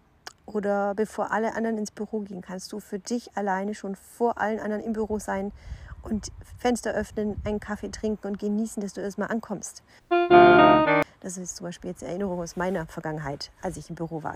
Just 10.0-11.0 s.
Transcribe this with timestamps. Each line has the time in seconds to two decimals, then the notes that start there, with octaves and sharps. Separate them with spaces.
10.12 F4
10.31 D2 C3 F3 F4
10.59 D#4
10.87 D#3 D4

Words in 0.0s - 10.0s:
Oder bevor alle anderen ins Büro gehen, kannst du für dich alleine schon vor allen anderen im Büro sein und Fenster öffnen, einen Kaffee trinken und genießen, dass du erstmal ankommst.